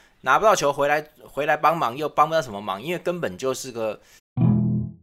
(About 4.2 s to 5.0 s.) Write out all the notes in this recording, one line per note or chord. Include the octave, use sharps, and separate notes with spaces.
F2 B2 E3 G#3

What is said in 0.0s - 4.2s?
拿不到球回来回来帮忙又帮不到什么忙，因为根本就是个。